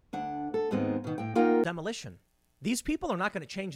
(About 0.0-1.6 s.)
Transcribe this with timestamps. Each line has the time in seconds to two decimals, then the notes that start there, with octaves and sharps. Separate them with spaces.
0.13 D2 D4 F#5
0.54 A4
0.71 D#2 G#2 D#3 G#3 B3 C4
1.04 B2 D#3
1.18 A2 G5
1.35 A#3 D#4 F4 A#4 F#5 G5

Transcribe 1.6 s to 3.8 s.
demolition. These people are not going to change